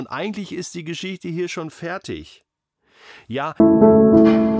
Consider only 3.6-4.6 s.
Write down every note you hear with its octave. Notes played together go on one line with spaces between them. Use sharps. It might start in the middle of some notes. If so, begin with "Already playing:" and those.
Already playing: A3 E4
A3
E4